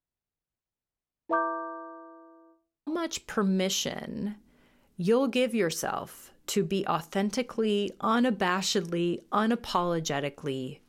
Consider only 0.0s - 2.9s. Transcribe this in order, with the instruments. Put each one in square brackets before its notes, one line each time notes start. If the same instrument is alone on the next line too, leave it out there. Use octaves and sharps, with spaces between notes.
[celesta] E4 B4 E5 A#5 D6 G6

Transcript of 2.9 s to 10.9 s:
much permission you'll give yourself to be authentically, unabashedly, unapologetically